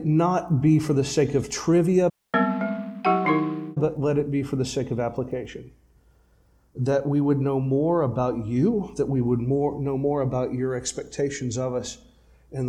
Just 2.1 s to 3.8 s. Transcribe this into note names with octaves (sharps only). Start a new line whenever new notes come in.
F#3 G3 B3 C4 A#4
G#3
F#3 E4 G4 F#5
D#3 D#4 E4 A#4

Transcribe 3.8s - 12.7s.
but let it be for the sake of application that we would know more about you, that we would more, know more about your expectations of us and